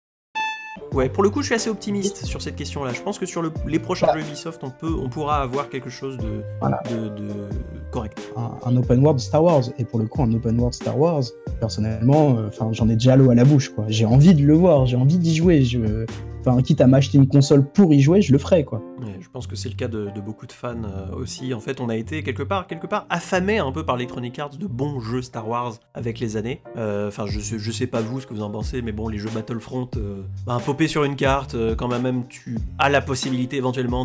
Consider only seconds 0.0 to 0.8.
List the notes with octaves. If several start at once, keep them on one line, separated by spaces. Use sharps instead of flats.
A5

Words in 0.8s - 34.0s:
ouais, pour le coup, je suis assez optimiste sur cette question-là. Je pense que sur les prochains jeux Ubisoft, on peut, on pourra avoir quelque chose de, de, correct. Un, open world Star Wars, et pour le coup, un open world Star Wars, personnellement, euh, enfin, j'en ai déjà l'eau à la bouche, quoi. J'ai envie de le voir, j'ai envie d'y jouer. Je, Enfin, quitte à m'acheter une console pour y jouer, je le ferai, quoi. je pense que c'est le cas de, beaucoup de fans euh, aussi. En fait, on a été quelque part, quelque part affamé un peu par Electronic Arts de bons jeux Star Wars avec les années. Euh, enfin, je, je sais pas vous ce que vous en pensez, mais bon, les jeux Battlefront, euh, bah, popper sur une carte, quand même tu as la possibilité éventuellement